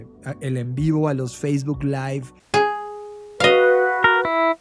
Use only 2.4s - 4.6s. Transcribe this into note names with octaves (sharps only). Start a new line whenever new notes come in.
G#4
F#4 B4 D#5 F5
A#4
E4